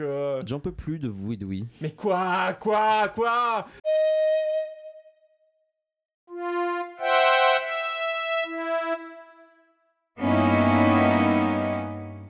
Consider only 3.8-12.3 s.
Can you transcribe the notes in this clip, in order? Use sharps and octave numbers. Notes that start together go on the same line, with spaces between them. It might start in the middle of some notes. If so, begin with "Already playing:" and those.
D#5
F4
C5 E5 F#5 G5
E5
E4
G2 A#3 B3 C#4 D#4 E4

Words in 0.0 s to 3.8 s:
euh, J'en peux plus de vous, Edoui. Mais quoi Quoi Quoi?